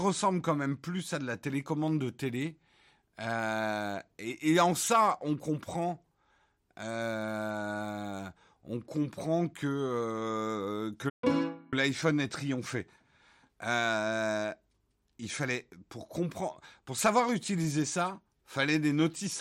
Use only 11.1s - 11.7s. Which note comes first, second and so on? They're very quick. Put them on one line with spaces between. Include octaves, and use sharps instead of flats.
B3 C#4 E3